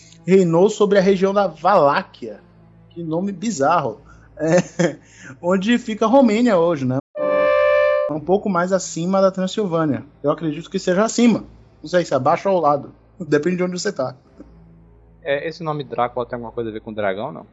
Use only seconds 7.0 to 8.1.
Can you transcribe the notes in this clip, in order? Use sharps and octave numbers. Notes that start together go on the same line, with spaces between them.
F#2 D3 G3 C5 D5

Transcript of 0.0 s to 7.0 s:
reinou sobre a região da Valáquia. Que nome bizarro. É, onde fica a Romênia hoje, né?